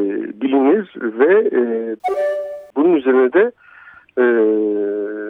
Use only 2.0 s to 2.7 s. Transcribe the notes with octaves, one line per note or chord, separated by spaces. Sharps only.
F#5
G4
D5